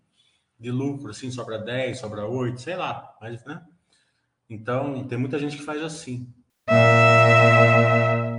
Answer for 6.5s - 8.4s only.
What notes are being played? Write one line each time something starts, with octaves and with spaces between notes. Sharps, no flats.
A#2 E5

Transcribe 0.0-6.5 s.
de lucro, assim, sobra 10, sobra 8, sei lá, mas, né? Então, tem muita gente que faz assim,